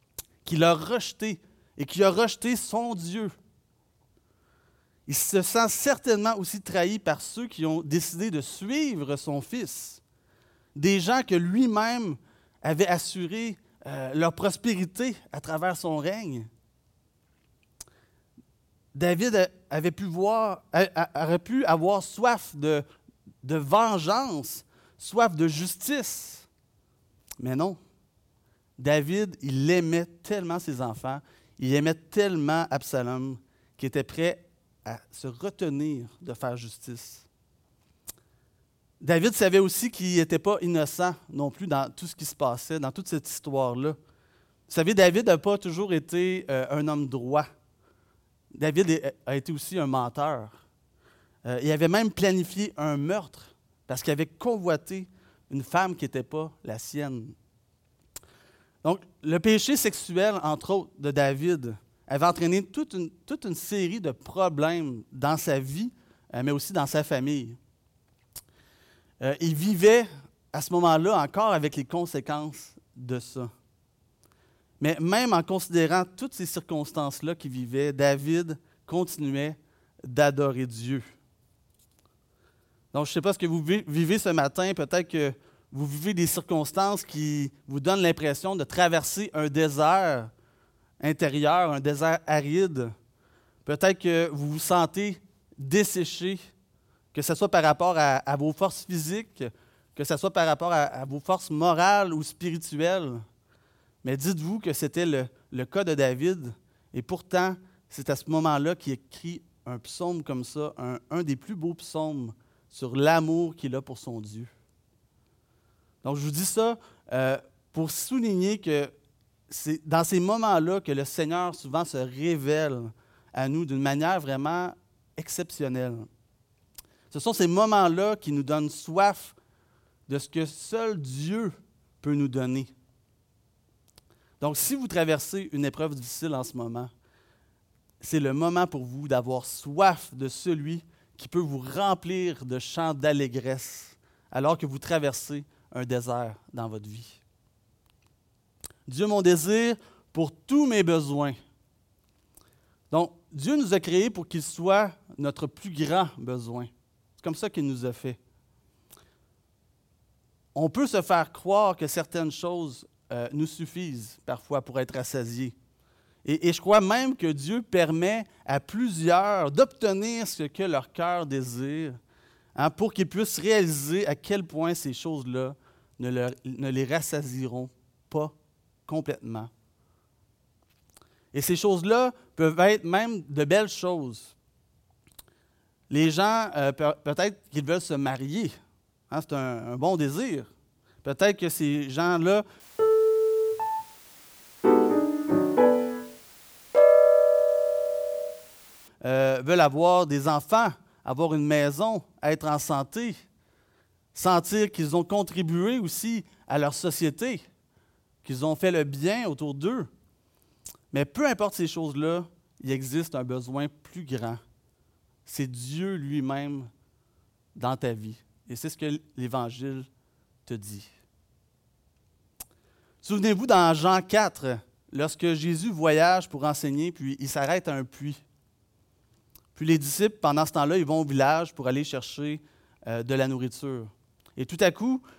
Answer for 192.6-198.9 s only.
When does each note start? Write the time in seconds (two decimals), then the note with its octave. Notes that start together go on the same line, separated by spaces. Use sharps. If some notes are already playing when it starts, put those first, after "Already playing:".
192.79 A4
193.60 A5
194.64 G#3 B3 D#4 F#4 G4 A4
194.89 D4 D#4 G#4
195.28 D#3 F#3 D4 D#4
195.57 B3 A4 B4 D5 G#5
196.75 B4 D5 D#5